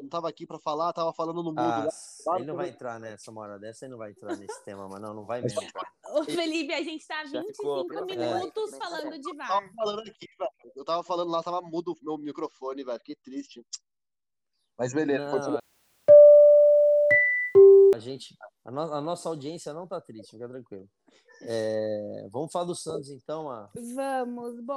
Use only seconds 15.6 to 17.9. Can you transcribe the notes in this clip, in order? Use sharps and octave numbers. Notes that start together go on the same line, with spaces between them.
D5
B6
G4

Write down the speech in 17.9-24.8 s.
a gente, a, no- a nossa audiência não tá triste, fica tranquilo. É, vamos falar do Santos então, a Vamos, bom.